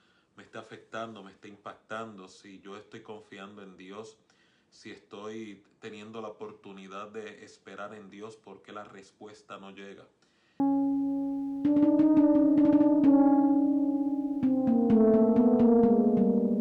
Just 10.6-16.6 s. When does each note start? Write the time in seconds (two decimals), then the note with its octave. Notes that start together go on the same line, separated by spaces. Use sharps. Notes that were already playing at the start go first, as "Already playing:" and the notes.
Already playing: C#4
11.65 D4
11.77 D4
11.83 D#4
11.99 D#4
12.17 D4
12.35 C#4
12.58 D4
12.65 D#4
12.73 D4
12.81 D#4
13.04 C#4
14.43 C4
14.67 A#3
14.90 A3
15.14 A#3
15.36 B3
15.60 A#3
15.83 G#3
16.17 G3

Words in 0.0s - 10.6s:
me esté afectando, me esté impactando, si yo estoy confiando en Dios, si estoy teniendo la oportunidad de esperar en Dios porque la respuesta no llega.